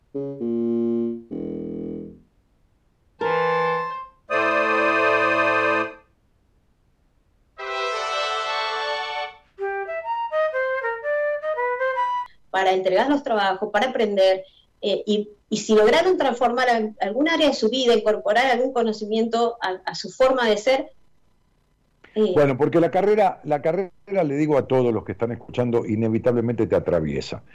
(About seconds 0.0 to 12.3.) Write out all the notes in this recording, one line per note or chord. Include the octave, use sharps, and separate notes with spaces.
C#3
A#2
E1
E3 A#4 C5 A5
A2 A3 C5 D5 D#6
G4 B4 C5 E5
A4 D5 F#5
A5 C#6
G4
E5
A#5
D#5
C5
A#4
D5
D#5
B4
C5
B5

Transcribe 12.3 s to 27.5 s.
para entregar los trabajos, para aprender. eh, y, si lograron transformar algún área de su vida, incorporar algún conocimiento a, su forma de ser. Eh, bueno, porque la carrera, la carrera, le digo a todos los que están escuchando, inevitablemente te atraviesa.